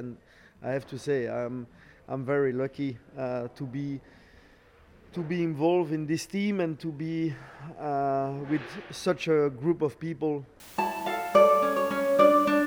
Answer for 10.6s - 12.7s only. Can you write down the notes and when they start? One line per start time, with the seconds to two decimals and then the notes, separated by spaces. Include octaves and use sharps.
10.78 E4 A5
11.06 A4 F5
11.34 A4 D5
11.62 C#4
11.76 C#5
11.91 C#4
12.19 D4 D5
12.47 D4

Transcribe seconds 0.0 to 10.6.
And I have to say, I'm I'm very lucky uh, to be to be involved in this team and to be uh, with such a group of people